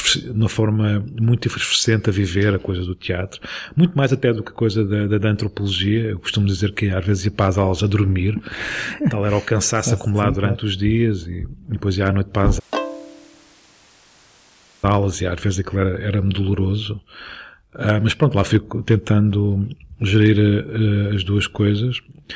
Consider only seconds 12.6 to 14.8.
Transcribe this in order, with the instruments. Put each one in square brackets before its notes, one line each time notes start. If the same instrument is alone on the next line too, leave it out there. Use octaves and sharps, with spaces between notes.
[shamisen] D4 E4 C5